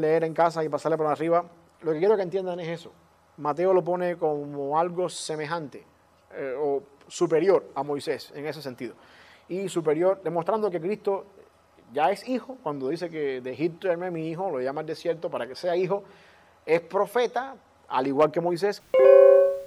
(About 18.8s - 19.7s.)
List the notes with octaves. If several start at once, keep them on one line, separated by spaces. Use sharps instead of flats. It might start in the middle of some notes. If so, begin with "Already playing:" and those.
C5
G4
C#5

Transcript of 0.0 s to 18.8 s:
leer en casa y pasarle por arriba. Lo que quiero que entiendan es eso. Mateo lo pone como algo semejante eh, o superior a Moisés en ese sentido. Y superior, demostrando que Cristo ya es hijo, cuando dice que de Egipto mi hijo, lo llama al desierto para que sea hijo, es profeta, al igual que Moisés,